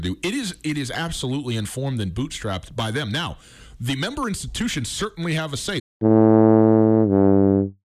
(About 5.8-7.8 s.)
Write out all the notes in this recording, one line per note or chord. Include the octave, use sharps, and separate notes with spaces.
A2
G2